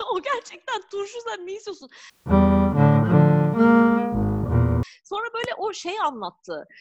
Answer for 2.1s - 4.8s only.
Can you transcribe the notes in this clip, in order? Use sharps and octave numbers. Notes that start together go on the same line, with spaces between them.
E2 G3
A2 D3
D3 F3
G#3 A#3
G#1
E2 A#2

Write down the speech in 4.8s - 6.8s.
Sonra böyle o şey anlattı.